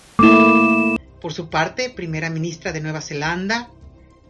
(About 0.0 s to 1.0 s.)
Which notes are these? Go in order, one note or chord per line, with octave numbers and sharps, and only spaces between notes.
A3 A#3 E4 D6 E7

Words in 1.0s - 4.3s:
por su parte, primera ministra de Nueva Zelanda,